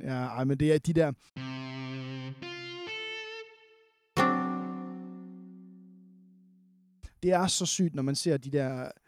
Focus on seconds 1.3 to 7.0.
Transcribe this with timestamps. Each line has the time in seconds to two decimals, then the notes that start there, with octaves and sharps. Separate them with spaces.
1.37 C3
2.43 F4
2.87 A4
4.17 F#3 C4 D4